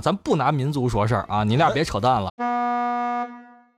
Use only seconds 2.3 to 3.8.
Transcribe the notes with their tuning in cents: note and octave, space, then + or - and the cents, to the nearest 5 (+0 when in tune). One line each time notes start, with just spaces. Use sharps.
B3 -35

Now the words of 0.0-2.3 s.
咱不拿民族说事儿啊，你俩别扯淡了。